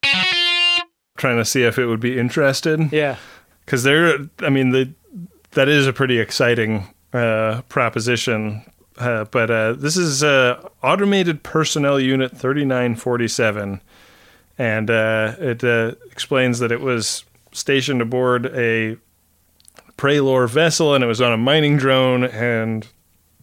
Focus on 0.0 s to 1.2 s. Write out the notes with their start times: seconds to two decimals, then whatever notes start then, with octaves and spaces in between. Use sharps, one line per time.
0.04 C#4
0.14 F#3
0.23 F#4
0.33 F4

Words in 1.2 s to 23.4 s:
trying to see if it would be interested. Yeah. because they're. I mean, the that is a pretty exciting uh, proposition. Uh, but uh, this is uh, automated personnel unit 3947, and uh, it uh, explains that it was stationed aboard a Pralor vessel, and it was on a mining drone, and